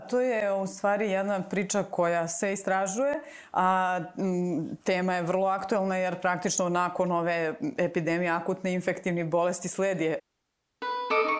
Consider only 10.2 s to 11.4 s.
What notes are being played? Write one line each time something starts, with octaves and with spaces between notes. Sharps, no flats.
B4
A4 D#5 D6 D#6
D#4 C#6